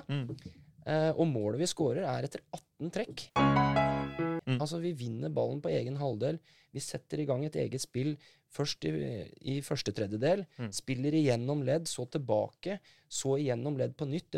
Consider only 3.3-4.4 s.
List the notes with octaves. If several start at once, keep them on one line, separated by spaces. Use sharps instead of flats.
C#2 C#3 G#3 C#4 G#5 C#6
F#5 B5
E5 G#5
E3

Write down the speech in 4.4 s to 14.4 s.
Mm. Altså, vi vinner ballen på egen halvdel. Vi setter i gang et eget spill først i, i første tredjedel. Mm. Spiller igjennom ledd, så tilbake. Så igjennom ledd på nytt.